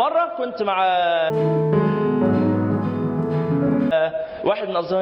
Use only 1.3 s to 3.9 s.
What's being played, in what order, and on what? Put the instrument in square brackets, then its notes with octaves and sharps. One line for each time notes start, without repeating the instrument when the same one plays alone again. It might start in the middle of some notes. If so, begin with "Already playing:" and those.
Already playing: [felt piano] D#3 [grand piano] A3
[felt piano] E4
E4
[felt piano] F#3 [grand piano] G#3
[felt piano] B3
B2
[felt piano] G#2 [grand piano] F#3
[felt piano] D#4
B3
[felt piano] E3 [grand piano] G#3
[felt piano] B3
E3
[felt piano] E3 [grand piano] A3
[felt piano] E3
C#3
[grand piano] C#4
[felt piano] G#3 [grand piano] B3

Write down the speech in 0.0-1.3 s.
مرة كنت مع